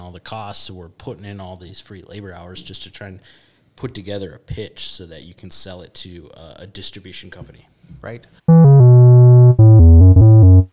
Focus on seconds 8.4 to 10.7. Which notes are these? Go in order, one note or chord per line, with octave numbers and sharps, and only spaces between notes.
E3
C#3
B2
A2
E2
F#2
F#2
A2
F#2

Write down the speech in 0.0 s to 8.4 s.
all the costs so we're putting in all these free labor hours just to try and put together a pitch so that you can sell it to a, a distribution company Right.